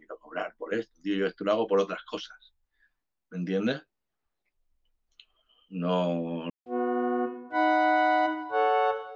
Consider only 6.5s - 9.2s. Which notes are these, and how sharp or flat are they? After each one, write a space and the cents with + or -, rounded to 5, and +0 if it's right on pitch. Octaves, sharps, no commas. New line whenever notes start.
B3 +0 F#4 -30
D#4 +0 F#5 +0 B5 +0
A4 +0 C#5 +0 F#5 -5